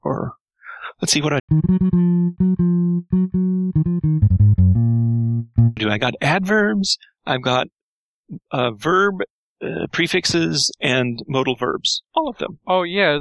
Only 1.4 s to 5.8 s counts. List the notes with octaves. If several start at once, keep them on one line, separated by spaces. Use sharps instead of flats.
D#3
F3
F#3
F#3
F3
F#3
F3
F#3
F#3
D#3
F3
D#3
G#2
F#2
G#2
F#2
A#2
A#2